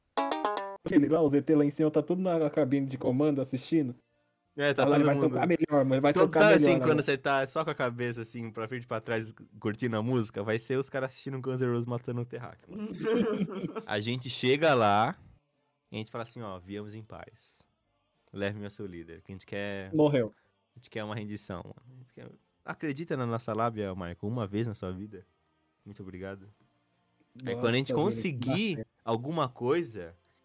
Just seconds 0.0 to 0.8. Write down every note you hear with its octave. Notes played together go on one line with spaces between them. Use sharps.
C#4 E4
D#4 G4
G#3
G3